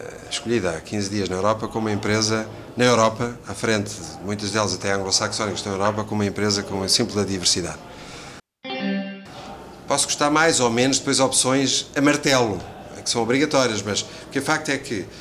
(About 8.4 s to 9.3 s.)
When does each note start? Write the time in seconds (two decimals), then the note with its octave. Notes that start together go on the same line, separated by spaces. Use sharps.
8.65 C4
8.70 G4
8.75 C4
8.80 G3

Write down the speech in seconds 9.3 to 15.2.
Posso gostar mais ou menos depois opções a martelo, que são obrigatórias, mas o que é facto é que,